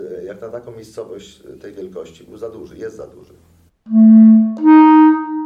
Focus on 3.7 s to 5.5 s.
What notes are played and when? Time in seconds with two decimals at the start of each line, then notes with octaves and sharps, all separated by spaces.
3.89 A3
4.61 D#4